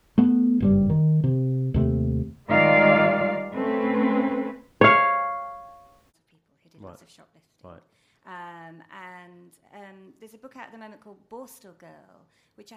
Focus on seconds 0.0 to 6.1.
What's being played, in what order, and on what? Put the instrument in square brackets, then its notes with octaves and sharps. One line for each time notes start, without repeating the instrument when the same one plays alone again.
[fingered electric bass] A3 B3
F#1 G2 G3
D#3
C3
D#2 C3 A3
[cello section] D#3 G3 G#3 F4 D5 F5
A3 C4 C#4 B4
[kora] C#5 F5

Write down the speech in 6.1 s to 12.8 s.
of people who did lots of shoplifting. Right. Um, and um, there's a book out at the moment called Borstal Girl, which I